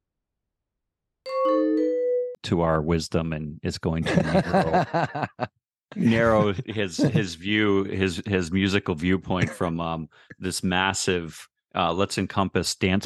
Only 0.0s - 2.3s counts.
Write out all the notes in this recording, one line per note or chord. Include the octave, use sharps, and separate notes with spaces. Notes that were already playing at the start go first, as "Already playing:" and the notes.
C5 C#6
D#4 A4
B4